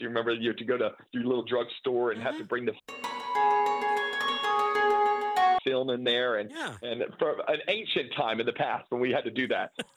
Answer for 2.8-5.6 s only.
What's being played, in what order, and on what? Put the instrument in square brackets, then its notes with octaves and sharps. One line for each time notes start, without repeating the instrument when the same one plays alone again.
[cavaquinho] C#5
C#5 B5
C#5
G#4
C#5
C#5
G#4
C#5 C#6
C#5
C#6
C#5
G#4 D#6
C#5
G#4
G#4
C#5
G#4
F#4 C#6